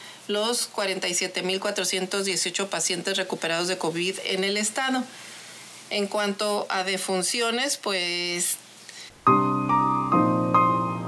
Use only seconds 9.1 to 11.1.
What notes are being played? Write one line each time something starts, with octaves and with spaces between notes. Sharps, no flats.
C3 G3 D4 C6 D#6
A#5 D6
A#2 F3 C4 D#4 C6 D#6
C6 D#6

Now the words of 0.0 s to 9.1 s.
los 47.418 pacientes recuperados de COVID en el estado. En cuanto a defunciones, pues